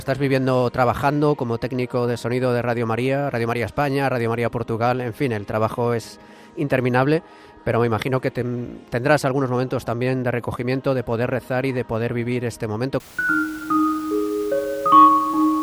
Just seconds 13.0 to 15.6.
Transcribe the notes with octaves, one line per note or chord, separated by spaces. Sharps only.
F#6
D#4 F6
D#4 D#6
G#4
C#5
D#6
D#4 C#6
D#4